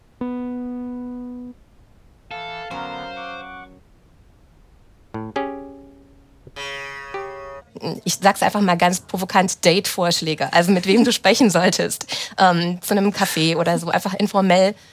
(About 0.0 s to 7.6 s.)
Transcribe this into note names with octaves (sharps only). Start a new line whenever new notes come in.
B3
E3 A4 F5
D3 F#3 B3 C#4 A#4 C5
F#5 C#6 D6
A2
C#4 G4 G#4
C#3
G4